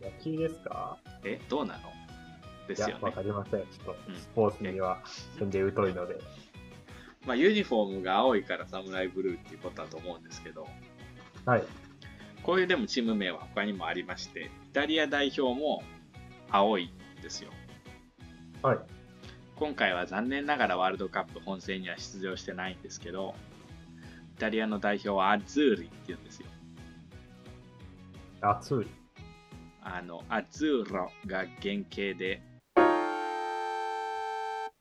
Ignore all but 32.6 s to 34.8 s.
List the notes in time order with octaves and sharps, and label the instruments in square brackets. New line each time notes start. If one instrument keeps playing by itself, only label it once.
[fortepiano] D#4 F4 C#5 [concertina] A4 G5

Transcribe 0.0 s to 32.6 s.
野球ですか？え、どうなの？ですよいや、わね。かりません。ちょっとうん、スポーツには全然疎いので。まあ、ユニフォームが青いからサムライブルーっていうことだと思うんですけど、はい。こういうでもチーム名は他にもありまして、イタリア代表も青いんですよ。はい。今回は残念ながらワールドカップ本戦には出場してないんですけど、イタリアの代表はアズーリって言うんですよ。熱い。あの、アズーロが原型で、